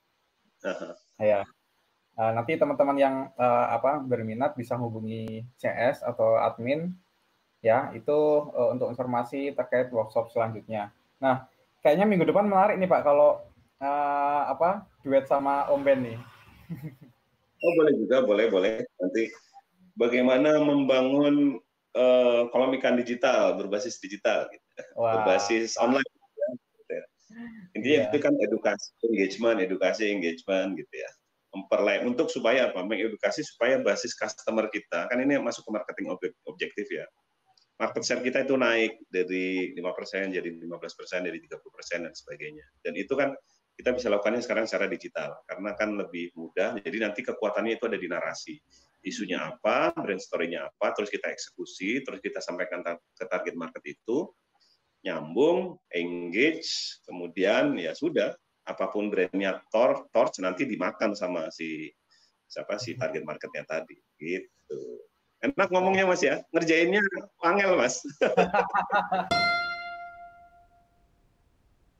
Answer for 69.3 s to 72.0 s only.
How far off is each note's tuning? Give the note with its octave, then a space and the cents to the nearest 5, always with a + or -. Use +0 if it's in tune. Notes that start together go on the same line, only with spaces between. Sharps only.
F5 -10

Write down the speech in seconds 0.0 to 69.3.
Uh-huh. Ya. Uh, nanti teman-teman yang uh, apa berminat bisa hubungi CS atau admin ya itu uh, untuk informasi terkait workshop selanjutnya. Nah, kayaknya minggu depan menarik nih Pak kalau uh, apa duet sama Om Ben nih. oh boleh juga, boleh boleh. Nanti bagaimana membangun uh, kolam ikan digital berbasis digital, gitu. wow. berbasis online. Gitu ya. Intinya yeah. itu kan edukasi, engagement, edukasi, engagement gitu ya. Memperlain untuk supaya apa? Mengedukasi supaya basis customer kita kan ini masuk ke marketing objektif ya market share kita itu naik dari 5% jadi 15% dari 30% dan sebagainya. Dan itu kan kita bisa lakukannya sekarang secara digital karena kan lebih mudah. Jadi nanti kekuatannya itu ada di narasi. Isunya apa, brand story-nya apa, terus kita eksekusi, terus kita sampaikan ke target market itu, nyambung, engage, kemudian ya sudah, apa pun brandnya tor, torch nanti dimakan sama si siapa si target marketnya tadi, gitu. Enak ngomongnya mas ya, ngerjainnya angel mas.